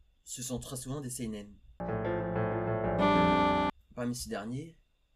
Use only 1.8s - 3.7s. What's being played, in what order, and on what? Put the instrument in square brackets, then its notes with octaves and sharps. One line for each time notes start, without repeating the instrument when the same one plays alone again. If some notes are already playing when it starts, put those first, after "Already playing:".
Already playing: [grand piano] A#1
A2
F3
F3
A2
F3
A2
A#1
[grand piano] G3 [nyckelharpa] D4
[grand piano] F2
F2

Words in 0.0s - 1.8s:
Ce sont très souvent des seinen.